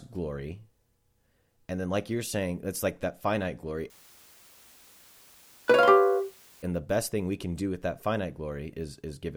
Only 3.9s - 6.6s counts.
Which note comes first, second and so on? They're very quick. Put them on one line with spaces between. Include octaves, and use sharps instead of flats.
B4 C#5 F5 C6 G4